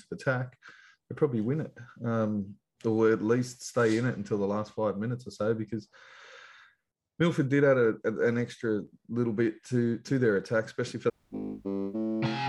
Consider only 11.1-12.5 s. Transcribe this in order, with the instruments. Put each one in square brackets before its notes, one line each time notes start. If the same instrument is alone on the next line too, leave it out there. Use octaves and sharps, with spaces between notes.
[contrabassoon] G#1
G2
A2
[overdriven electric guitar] C3 G#5